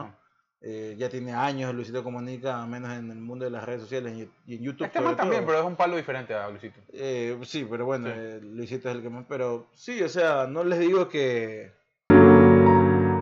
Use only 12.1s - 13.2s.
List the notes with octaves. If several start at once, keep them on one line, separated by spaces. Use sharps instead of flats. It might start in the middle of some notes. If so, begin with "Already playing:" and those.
Already playing: G2 D3 F#3 A#3 C#4
A#5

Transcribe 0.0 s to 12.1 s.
¿no? Eh, ya tiene años Luisito Comunica, al menos en el mundo de las redes sociales y, en YouTube. Este man también, todo. pero es un palo diferente a Luisito. Eh, sí, pero bueno, Sí. eh, Luisito es el que más. Pero sí, o sea, no les digo que,